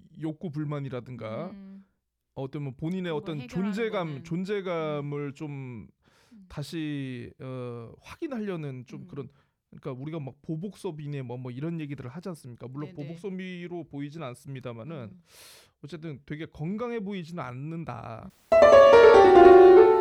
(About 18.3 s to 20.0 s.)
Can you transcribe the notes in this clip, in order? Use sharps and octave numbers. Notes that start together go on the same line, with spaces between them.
E5
D5
C#5
A#4
A4
G4
F#4
F4
F#4
A4